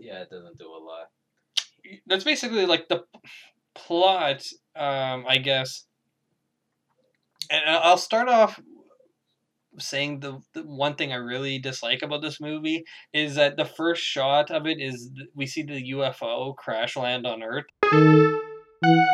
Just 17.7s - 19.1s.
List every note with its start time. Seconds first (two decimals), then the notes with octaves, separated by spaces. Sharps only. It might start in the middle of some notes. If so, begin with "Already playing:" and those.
17.83 G#4
17.92 D#3 A4
18.83 E3 F#5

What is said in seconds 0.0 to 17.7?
Yeah, it doesn't do a lot. That's basically like the plot, um, I guess. And I'll start off saying the, the one thing I really dislike about this movie is that the first shot of it is th- we see the UFO crash land on Earth.